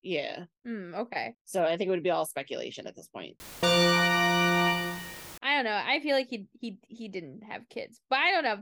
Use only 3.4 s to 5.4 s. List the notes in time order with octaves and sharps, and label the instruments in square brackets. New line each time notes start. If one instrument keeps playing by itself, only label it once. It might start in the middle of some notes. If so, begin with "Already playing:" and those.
[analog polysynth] F3 A#5 D6 F#6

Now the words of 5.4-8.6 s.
I don't know. I feel like he he he didn't have kids, but I don't know.